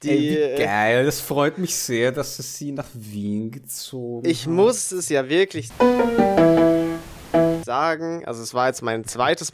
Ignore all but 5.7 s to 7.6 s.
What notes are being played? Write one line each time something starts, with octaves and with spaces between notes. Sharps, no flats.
B3 B4
A#3 A#4
G3 G4
E3 E4
E3 E4
E3 E4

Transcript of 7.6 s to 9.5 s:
sagen, also es war jetzt mein zweites